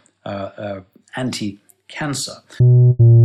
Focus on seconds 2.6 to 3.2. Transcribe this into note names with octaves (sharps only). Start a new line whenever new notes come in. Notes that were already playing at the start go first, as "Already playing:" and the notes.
Already playing: B2
A#2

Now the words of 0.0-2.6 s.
uh, uh, anti cancer.